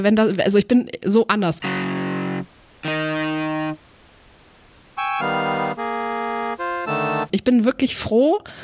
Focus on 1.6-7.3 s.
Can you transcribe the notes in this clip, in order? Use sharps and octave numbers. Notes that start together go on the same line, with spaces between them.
C#3 F#3
D#3 D#4
G5 G#5 C#6 E6
D#3 G3 B3 F5 F6
A#3 G#4
F4 C5
D3 D#3 A3 A5 E6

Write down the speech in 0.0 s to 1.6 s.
wenn das, also ich bin so anders.